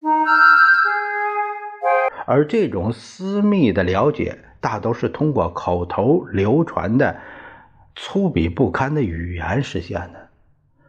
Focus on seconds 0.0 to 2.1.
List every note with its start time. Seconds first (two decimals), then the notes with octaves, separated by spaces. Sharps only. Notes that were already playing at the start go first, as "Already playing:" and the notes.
0.02 D#4
0.24 E6 F6 G6
0.82 G#4
1.82 G#4 C5 F5 G5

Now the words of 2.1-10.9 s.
而这种私密的了解，大都是通过口头流传的粗鄙不堪的语言实现的。